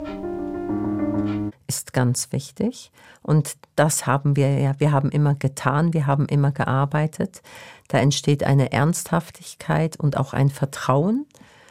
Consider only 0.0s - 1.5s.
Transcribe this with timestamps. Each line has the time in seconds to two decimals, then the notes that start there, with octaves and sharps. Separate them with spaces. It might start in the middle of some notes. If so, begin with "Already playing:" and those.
Already playing: D4 D#4
0.08 G3
0.23 F4
0.39 D4
0.54 F4
0.69 G#2
0.84 G#2
0.99 D4
1.14 G#2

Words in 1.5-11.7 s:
ist ganz wichtig. Und das haben wir ja, wir haben immer getan, wir haben immer gearbeitet. Da entsteht eine Ernsthaftigkeit und auch ein Vertrauen,